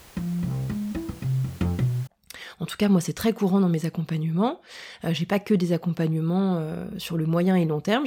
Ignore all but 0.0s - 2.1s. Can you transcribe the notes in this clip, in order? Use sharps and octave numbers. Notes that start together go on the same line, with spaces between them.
F3
C2
G#3
E4
E3
C3
F2
F2
B2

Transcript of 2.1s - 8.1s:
En tout cas, moi, c'est très courant dans mes accompagnements. Euh, j'ai pas que des accompagnements euh, sur le moyen et long terme.